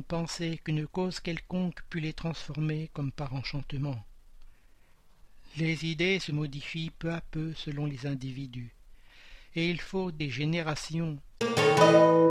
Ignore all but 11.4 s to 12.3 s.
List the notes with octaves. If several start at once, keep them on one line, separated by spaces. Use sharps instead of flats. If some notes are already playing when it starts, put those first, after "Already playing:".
A#3
D#3 A4 C#5
E3 D#5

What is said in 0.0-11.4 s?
pensait qu'une cause quelconque pût les transformer comme par enchantement. Les idées se modifient peu à peu selon les individus, et il faut des générations